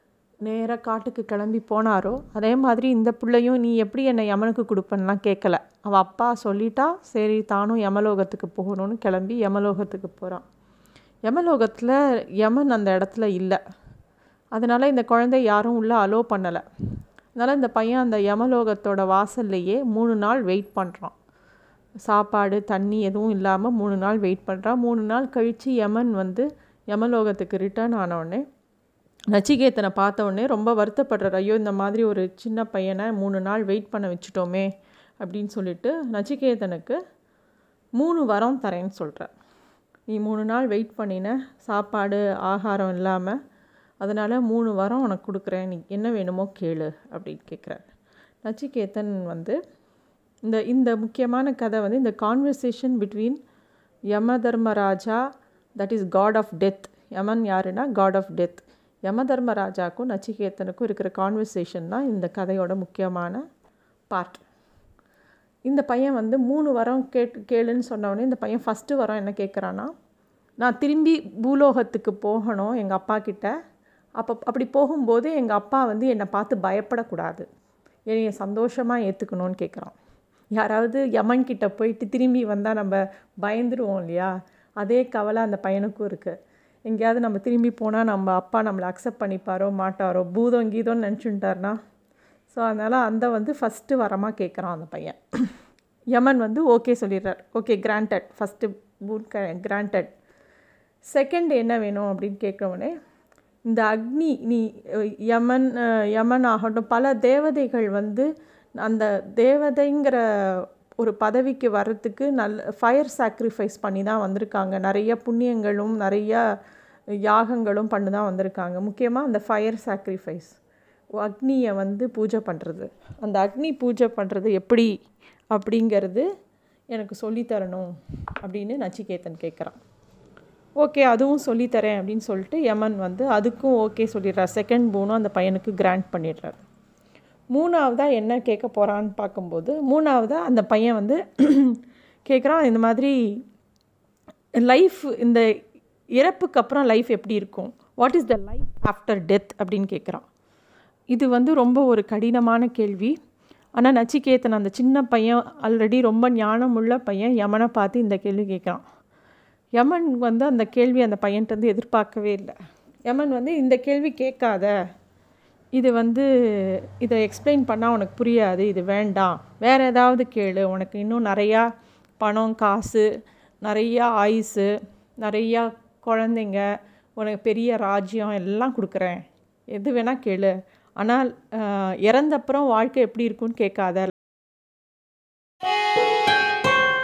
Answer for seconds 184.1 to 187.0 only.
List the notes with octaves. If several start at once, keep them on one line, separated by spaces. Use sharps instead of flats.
F#4 G#4 F#5
A4 B4
G5 G#5
C5 C#5 G5 C#6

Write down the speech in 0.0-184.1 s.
நேராக காட்டுக்கு கிளம்பி போனாரோ? அதே மாதிரி இந்த பிள்ளையும் நீ எப்படி என்னை யமனுக்கு கொடுப்பேன்லாம் கேட்கல அவள் அப்பா சொல்லிட்டா சரி தானும் யமலோகத்துக்கு போகணும்னு கிளம்பி யமலோகத்துக்கு போகிறான் யமலோகத்தில் யமன் அந்த இடத்துல இல்லை. அதனால் இந்த குழந்தை யாரும் உள்ளே அலோ பண்ணலை. அதனால் இந்த பையன் அந்த யமலோகத்தோட வாசல்லையே மூணு நாள் வெயிட் பண்ணுறான் சாப்பாடு தண்ணி எதுவும் இல்லாமல் மூணு நாள் வெயிட் பண்ணுறான் மூணு நாள் கழித்து யமன் வந்து யமலோகத்துக்கு ரிட்டர்ன் ஆனவுடனே நச்சிகேத்தனை பார்த்த உடனே ரொம்ப வருத்தப்படுறார். ஐயோ இந்த மாதிரி ஒரு சின்ன பையனை மூணு நாள் வெயிட் பண்ண வச்சுட்டோமே அப்படின்னு சொல்லிட்டு நச்சிகேதனுக்கு மூணு வரம் தரேன்னு சொல்கிறார் நீ மூணு நாள் வெயிட் பண்ணின சாப்பாடு ஆகாரம் இல்லாமல் அதனால் மூணு வாரம் உனக்கு கொடுக்குறேன். நீ என்ன வேணுமோ கேளு அப்படின்னு கேட்குறாரு நச்சிகேதன் வந்து இந்த இந்த முக்கியமான கதை வந்து இந்த conversation between Yama Dharmaraja that is god of death Yaman யாருன்னா காட் ஆஃப் டெத் யம தர்மராஜாக்கும் நச்சிகேத்தனுக்கும் இருக்கிற கான்வர்சேஷன் தான் இந்த கதையோட முக்கியமான பார்ட் இந்த பையன் வந்து மூணு வரம் கேட்டு கேளுன்னு சொன்னோடனே இந்த பையன் ஃபஸ்ட்டு வரம் என்ன கேட்குறான்னா நான் திரும்பி பூலோகத்துக்கு போகணும் எங்கள் அப்பா கிட்ட. அப்போ அப்படி போகும்போது எங்கள் அப்பா வந்து என்னை பார்த்து பயப்படக்கூடாது. என்னை சந்தோஷமாக ஏற்றுக்கணும்னு கேட்குறான் யாராவது யமன்கிட்ட போயிட்டு திரும்பி வந்தால் நம்ம பயந்துருவோம் இல்லையா? அதே கவலை அந்த பையனுக்கும் இருக்குது எங்கேயாவது நம்ம திரும்பி போனால் நம்ம அப்பா நம்மளை அக்செப்ட் பண்ணிப்பாரோ மாட்டாரோ பூதம் கீதம்னு நினச்சுட்டார்னா ஸோ அதனால் அந்த வந்து ஃபஸ்ட்டு வரமாக கேட்குறான் அந்த பையன். யமன் வந்து ஓகே சொல்லிடுறார். ஓகே கிராண்டட் ஃபஸ்ட்டு பூட் கிராண்டட் செகண்ட் என்ன வேணும் அப்படின்னு கேட்குறவனே இந்த அக்னி நீ யமன் யமன் ஆகட்டும் பல தேவதைகள் வந்து அந்த தேவதைங்கிற ஒரு பதவிக்கு வர்றதுக்கு நல்ல ஃபயர் சாக்ரிஃபைஸ் பண்ணி தான் வந்திருக்காங்க. நிறைய புண்ணியங்களும் நிறைய யாகங்களும் பண்ணி தான் வந்திருக்காங்க. முக்கியமாக அந்த ஃபயர் சாக்ரிஃபைஸ் அக்னியை வந்து பூஜை பண்ணுறது அந்த அக்னி பூஜை பண்ணுறது எப்படி? அப்படிங்கிறது எனக்கு சொல்லித்தரணும் அப்படின்னு நச்சிகேத்தன் கேட்குறான் ஓகே அதுவும் சொல்லித்தரேன் அப்படின்னு சொல்லிட்டு யமன் வந்து அதுக்கும் ஓகே சொல்லிடுறார். செகண்ட் பூனும் அந்த பையனுக்கு கிராண்ட் பண்ணிடுறார். மூணாவதாக என்ன கேட்க போகிறான்னு பார்க்கும்போது மூணாவதாக அந்த பையன் வந்து கேட்குறான் இந்த மாதிரி லைஃப் இந்த இறப்புக்கு அப்புறம் லைஃப் எப்படி இருக்கும்? What is the life after death அப்படின்னு கேட்குறான். இது வந்து ரொம்ப ஒரு கடினமான கேள்வி. ஆனால் நச்சிகேத்தன் அந்த சின்ன பையன் ஆல்ரெடி ரொம்ப ஞானமுள்ள பையன் யமனை பார்த்து இந்த கேள்வி கேட்குறான். யமன் வந்து அந்த கேள்வி அந்த பையன்ட்டு எதிர்பார்க்கவே இல்லை. யமன் வந்து இந்த கேள்வி கேட்காத. இது வந்து இதை எக்ஸ்பிளைன் பண்ணால் உனக்கு புரியாது. இது வேண்டாம். வேறு ஏதாவது கேளு. உனக்கு இன்னும் நிறையா பணம் காசு நிறையா ஆயுசு நிறையா குழந்தைங்க உனக்கு பெரிய ராஜ்யம் எல்லாம் கொடுக்குறேன். எது வேணால் கேளு. ஆனால் இறந்தப்புறம் வாழ்க்கை எப்படி இருக்குன்னு கேட்காத.